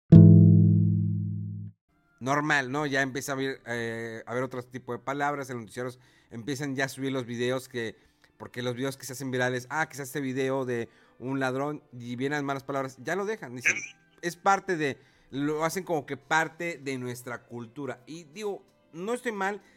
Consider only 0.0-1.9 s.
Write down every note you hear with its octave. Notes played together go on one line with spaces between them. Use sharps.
G#2 E3